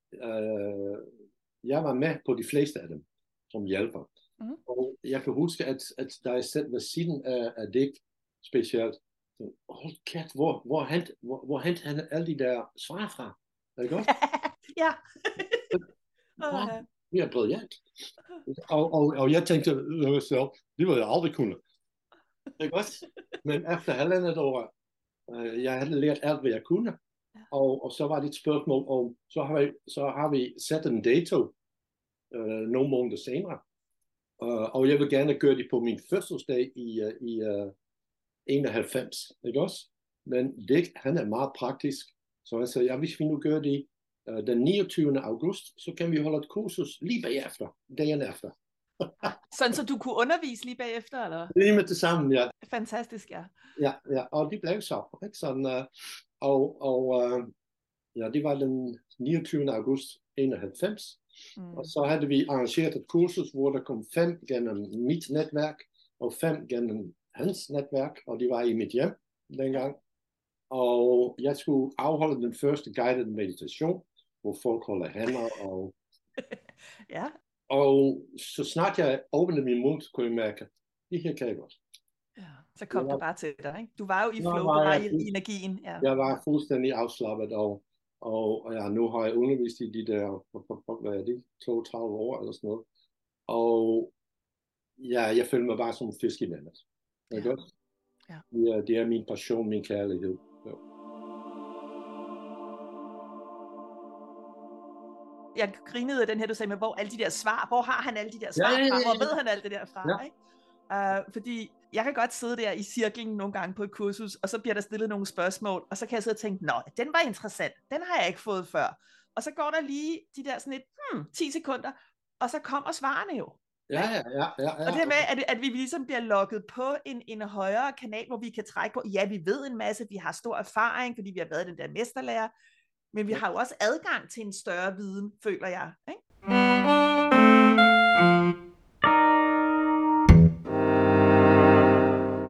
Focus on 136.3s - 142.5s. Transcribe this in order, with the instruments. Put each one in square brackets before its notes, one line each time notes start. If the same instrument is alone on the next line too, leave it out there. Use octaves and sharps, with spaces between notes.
[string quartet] G3 B3
D4
[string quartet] A3 [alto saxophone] C4
[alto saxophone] F5
[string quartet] F3
[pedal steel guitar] D#4 A#4 D5
[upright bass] E2
[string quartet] G2 C3 D#3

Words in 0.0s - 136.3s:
øh, jeg var med på de fleste af dem som hjælper. Mm. Og jeg kan huske, at, at da jeg selv ved siden af, af Dick specielt, hold kæft, hvor, hvor, hent, hvor, hvor hent han alle de der svar fra? Er det godt? ja. Det er brilliant. Og, og, og jeg tænkte øh, selv, det var jeg aldrig kunne. Det er godt. Men efter halvandet år, øh, jeg havde lært alt, hvad jeg kunne. Og, og så var det et spørgsmål om, så har vi, så har vi sat en dato øh, nogle måneder senere. Uh, og jeg vil gerne gøre det på min fødselsdag i, uh, i uh, 91, ikke også? Men det, han er meget praktisk, så han sagde, ja, hvis vi nu gør det uh, den 29. august, så kan vi holde et kursus lige bagefter, dagen efter. Sådan, så du kunne undervise lige bagefter, eller? Lige med det samme, ja. Fantastisk, ja. Ja, ja og det blev så, ikke? Sådan, uh, og, og uh, ja, det var den 29. august 91, mm. og så havde vi arrangeret et kursus, hvor der kom fem gennem mit netværk, og fem gennem hans netværk, og de var i mit hjem dengang. Og jeg skulle afholde den første guided meditation, hvor folk holder hænder og... ja. Og så snart jeg åbnede min mund, kunne jeg mærke, det her kan jeg godt. Ja, så kom var, det bare til dig, ikke? Du var jo i flow, var du var i, i energien. Ja. Jeg var fuldstændig afslappet, og, og ja, nu har jeg undervist i de der, hvad er det, 32 år eller sådan noget. Og ja, jeg føler mig bare som en fisk i vandet. Ja. Godt? Ja. Det, er, det er min passion, min kærlighed. Jo. Jeg grinede af den her, du sagde med, hvor alle de der svar, hvor har han alle de der svar ja, ja, ja, ja. fra, hvor ved han alt det der fra, ja. ikke? Uh, fordi jeg kan godt sidde der i cirklen nogle gange på et kursus, og så bliver der stillet nogle spørgsmål, og så kan jeg sidde og tænke, nå, den var interessant, den har jeg ikke fået før. Og så går der lige de der sådan et, hmm, 10 sekunder, og så kommer svarene jo. Ja, ja, ja, ja, ja. Og det med, at, at vi ligesom bliver lukket på en, en højere kanal, hvor vi kan trække på, ja, vi ved en masse, vi har stor erfaring, fordi vi har været den der mesterlærer, men vi har jo også adgang til en større viden, føler jeg. Ikke?